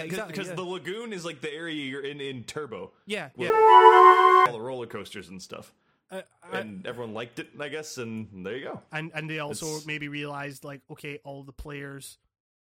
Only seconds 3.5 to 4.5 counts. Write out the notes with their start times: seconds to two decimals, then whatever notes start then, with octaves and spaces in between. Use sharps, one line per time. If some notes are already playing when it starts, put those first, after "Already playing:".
Already playing: A4
3.67 F#4 B5
3.82 B5
3.90 F#4 C6
4.15 F#4